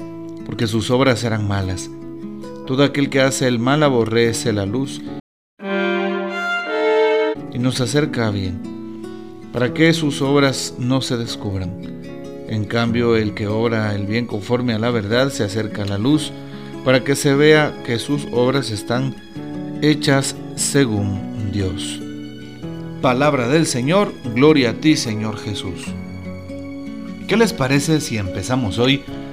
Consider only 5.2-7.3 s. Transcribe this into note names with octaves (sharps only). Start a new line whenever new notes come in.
G3 F4
F5
D#4 A4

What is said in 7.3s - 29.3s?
y no se acerca a bien, para que sus obras no se descubran. En cambio, el que obra el bien conforme a la verdad se acerca a la luz para que se vea que sus obras están hechas según Dios. Palabra del Señor, gloria a ti Señor Jesús. ¿Qué les parece si empezamos hoy